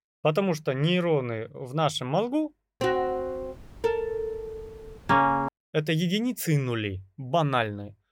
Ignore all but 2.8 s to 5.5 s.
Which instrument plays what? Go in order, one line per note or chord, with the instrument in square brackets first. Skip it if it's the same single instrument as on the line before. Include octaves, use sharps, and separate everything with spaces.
[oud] C4 F#4
A4 A#4
[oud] C#3 [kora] A#3 C#4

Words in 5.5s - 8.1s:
это единицы и нули, банальные.